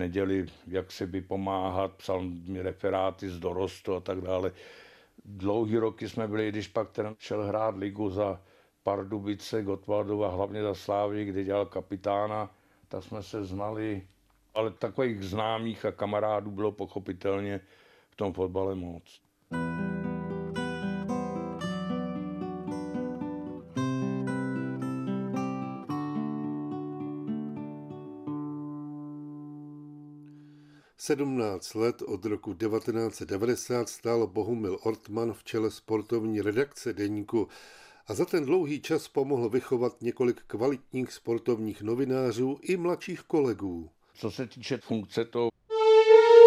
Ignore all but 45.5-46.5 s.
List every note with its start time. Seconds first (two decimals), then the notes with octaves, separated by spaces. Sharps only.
45.69 A4
46.06 A#4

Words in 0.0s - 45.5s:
neděli, jak si by pomáhat, psal mi referáty z dorostu a tak dále. Dlouhý roky jsme byli, když pak ten šel hrát ligu za Pardubice, Gotwaldova, hlavně za Slávy, kde dělal kapitána, tak jsme se znali, ale takových známých a kamarádů bylo pochopitelně v tom fotbale moc. 17 let od roku 1990 stál Bohumil Ortman v čele sportovní redakce deníku a za ten dlouhý čas pomohl vychovat několik kvalitních sportovních novinářů i mladších kolegů. Co se týče funkce toho